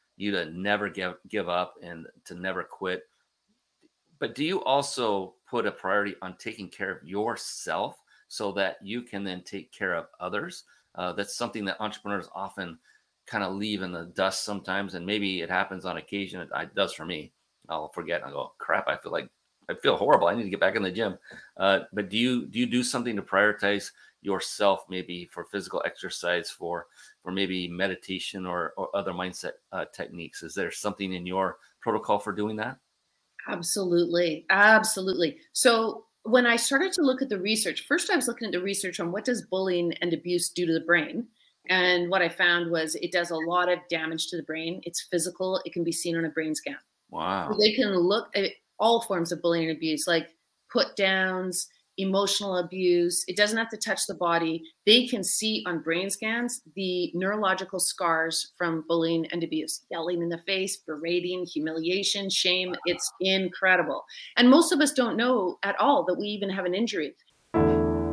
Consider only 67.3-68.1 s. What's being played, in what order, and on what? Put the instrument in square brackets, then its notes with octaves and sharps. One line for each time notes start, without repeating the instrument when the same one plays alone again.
[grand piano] E2 D3 A3 E4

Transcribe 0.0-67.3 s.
you to never give give up and to never quit. But do you also put a priority on taking care of yourself so that you can then take care of others? Uh, that's something that entrepreneurs often kind of leave in the dust sometimes, and maybe it happens on occasion. It, it does for me. I'll forget. And I go, crap. I feel like I feel horrible. I need to get back in the gym. Uh, but do you do you do something to prioritize yourself, maybe for physical exercise, for for maybe meditation or, or other mindset uh, techniques? Is there something in your protocol for doing that? Absolutely, absolutely. So when I started to look at the research, first I was looking at the research on what does bullying and abuse do to the brain. And what I found was it does a lot of damage to the brain. It's physical. It can be seen on a brain scan. Wow. So they can look at all forms of bullying and abuse, like put downs, emotional abuse. It doesn't have to touch the body. They can see on brain scans the neurological scars from bullying and abuse, yelling in the face, berating, humiliation, shame. It's incredible. And most of us don't know at all that we even have an injury.